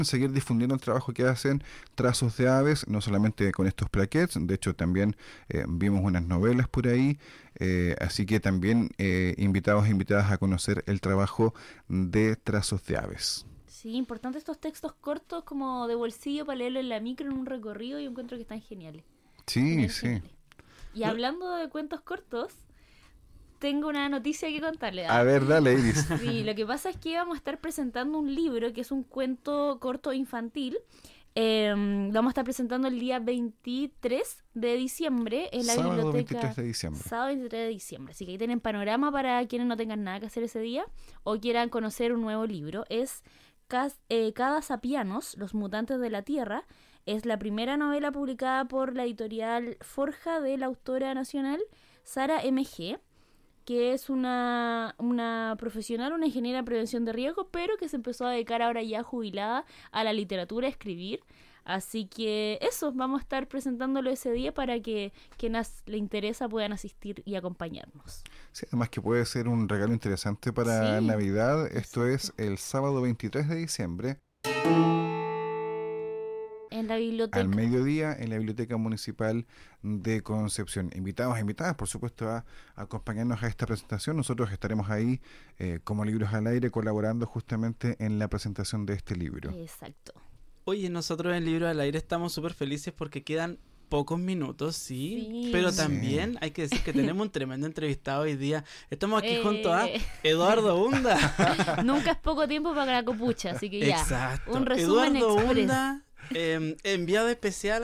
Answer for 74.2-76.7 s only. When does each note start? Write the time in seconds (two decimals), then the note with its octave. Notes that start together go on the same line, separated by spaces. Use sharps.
74.44 D#4 A4
74.65 E3 A3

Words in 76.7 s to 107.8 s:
En la biblioteca. Al mediodía en la Biblioteca Municipal de Concepción. Invitados e invitadas, por supuesto, a, acompañarnos a esta presentación. Nosotros estaremos ahí eh, como Libros al Aire colaborando justamente en la presentación de este libro. Exacto. Oye, nosotros en Libros al Aire estamos súper felices porque quedan pocos minutos, sí, pero también hay que decir que tenemos un tremendo entrevistado hoy día. Estamos aquí junto a eh. Eduardo Hunda. Nunca es poco tiempo para la copucha, así que ya. Exacto. Un resumen Eduardo express. Hunda, eh, enviado especial